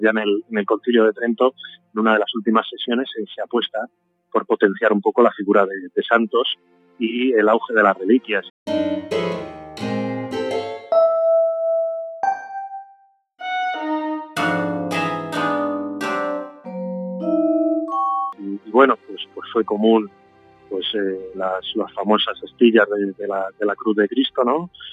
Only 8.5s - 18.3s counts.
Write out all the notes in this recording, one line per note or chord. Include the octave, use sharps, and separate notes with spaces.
F#2 D4 D#4
F3 G#4 A4 B4 C#5 E5
D#2
A#2 G#3 C4
C4 G4 A4
A4 C#5 F5
E5
G5
F#5
D#4
F2 G#2 F3 D4 F#4 F5
E3 G#4 D#5 E5 A#5
G#3 B3 D4 D#4
F#3 C4 D4 G4
F#3 A#3 C5
D#4 E4 D#5 E5
G5 C#6